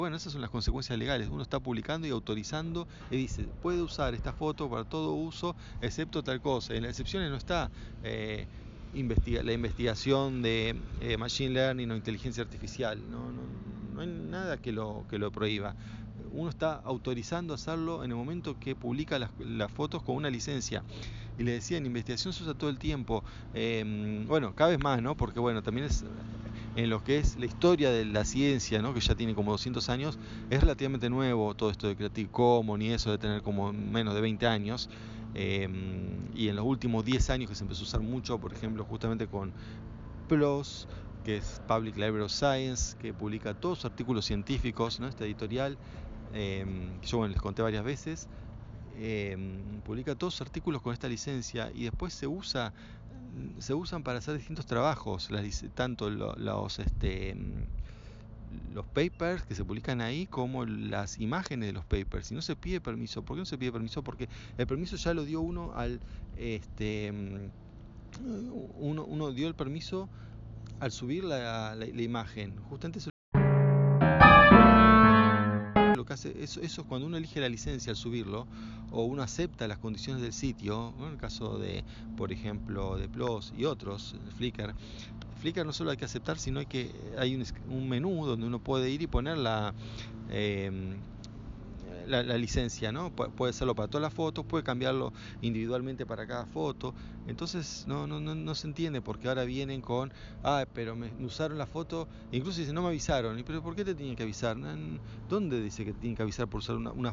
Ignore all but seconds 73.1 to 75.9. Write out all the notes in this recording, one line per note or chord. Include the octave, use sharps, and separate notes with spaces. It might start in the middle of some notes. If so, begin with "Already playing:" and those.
C#3 G3
D#2
F1 B1 D5 G5 G#5 D#6
B1 F3 G3 A3 A#3
G#2
G#3 G#4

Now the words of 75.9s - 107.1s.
es lo que hace, eso, eso es cuando uno elige la licencia al subirlo, o uno acepta las condiciones del sitio, en el caso de, por ejemplo, de PLOS y otros, Flickr, Flickr no solo hay que aceptar, sino hay que hay un, menú donde uno puede ir y poner la, em, la, licencia, ¿no? puede hacerlo para todas las fotos, puede cambiarlo individualmente para cada foto. Entonces no, no, no, no se entiende porque ahora vienen con, ah, pero me usaron la foto, incluso dicen, no me avisaron. pero por qué te tienen que avisar? ¿Dónde dice que tienen que avisar por usar una,